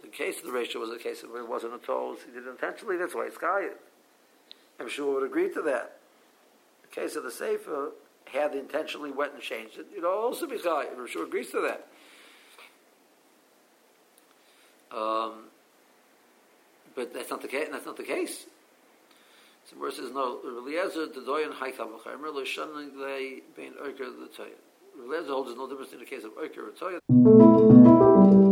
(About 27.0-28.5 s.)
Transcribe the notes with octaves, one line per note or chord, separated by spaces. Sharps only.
B2
A3
E4
A3
B2
E4
G4
G3
G4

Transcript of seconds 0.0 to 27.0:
The case of the Resha was a case of it wasn't at all. he did it intentionally, that's why it's Gayat. I'm sure would agree to that. The case of the Sefer had intentionally went and changed it, it also be Chayiv. I'm sure agrees to that. Um, but that's not the case. That's not the case. So verse says no. Eliezer the doyan haikam v'chaymer l'shaning lei bein oker the Eliezer holds no difference in the case of oker or toya.